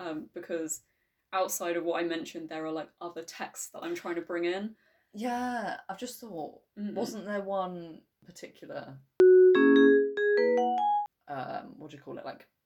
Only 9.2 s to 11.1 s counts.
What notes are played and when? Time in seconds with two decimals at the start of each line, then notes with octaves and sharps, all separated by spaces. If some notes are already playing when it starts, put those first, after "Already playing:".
Already playing: F#4
9.55 A#3 C#4 E4 G#4
9.76 G#4
10.17 G#4
10.37 A#3 E4 B4
10.57 F#5
10.78 G#5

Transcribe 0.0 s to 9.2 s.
Um, because outside of what I mentioned, there are like other texts that I'm trying to bring in. Yeah, I've just thought, Mm. wasn't there one particular,